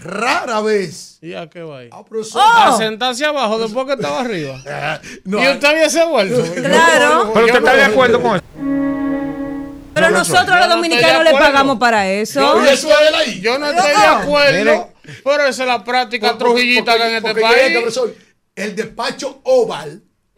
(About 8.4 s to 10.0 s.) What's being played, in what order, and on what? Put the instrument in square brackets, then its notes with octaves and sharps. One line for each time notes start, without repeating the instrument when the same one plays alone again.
[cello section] D#3 C#4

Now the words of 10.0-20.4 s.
Pero profesor? nosotros los dominicanos le pagamos para eso. Yo, Y eso es él ahí. yo no estoy de acuerdo. Pero esa es la práctica Porque- trujillita que porque- en este país. profesor, el despacho oval,